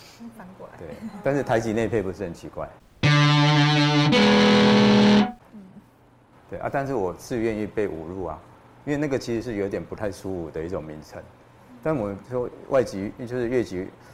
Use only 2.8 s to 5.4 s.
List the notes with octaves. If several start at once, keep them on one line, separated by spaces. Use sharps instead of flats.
D3
G#3 B3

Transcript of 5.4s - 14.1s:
嗯。对啊，但是我是愿意被侮辱啊，因为那个其实是有点不太舒服的一种名称。但我们说外籍就是越籍。